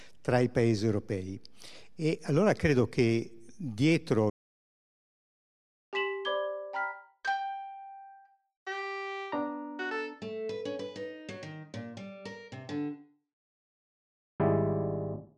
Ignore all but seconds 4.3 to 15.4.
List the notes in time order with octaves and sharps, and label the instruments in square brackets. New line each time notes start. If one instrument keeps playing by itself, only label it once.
[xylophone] G4 G#5 C6 B6 E7 F#7
C5 D5 B5 D6 G#6 G7
G5 A#5 B5 F6 B6
[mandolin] G5 G6
[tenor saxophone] G4
[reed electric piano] B3 D4 A#5
[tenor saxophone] F#4
A4
[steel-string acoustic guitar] A3
B4
C#4
B4
D#4
F#3
D#3
A#2
G3
A#4
C3
D3
[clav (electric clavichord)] G#1 G3 G#3 E4 G4 D5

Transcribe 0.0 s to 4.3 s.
tra i paesi europei. E allora credo che dietro